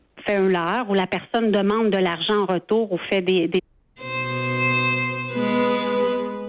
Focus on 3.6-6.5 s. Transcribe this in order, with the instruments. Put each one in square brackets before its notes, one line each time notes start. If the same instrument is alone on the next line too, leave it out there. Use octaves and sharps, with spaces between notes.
[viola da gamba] B2 C5
G#3 B3 B4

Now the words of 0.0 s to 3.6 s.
fait un leurre ou la personne demande de l'argent en retour ou fait des, des